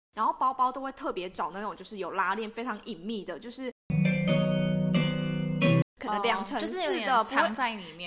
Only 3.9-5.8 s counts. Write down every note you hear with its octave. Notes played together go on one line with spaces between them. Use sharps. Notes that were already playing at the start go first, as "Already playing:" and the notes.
Already playing: D#3 F#3 B3
C5 D5
D#3 F#3 B3 C#5 D#5
D#3 F#3 B3 C5 D5
C3 E3 G3 C4 B4 C#5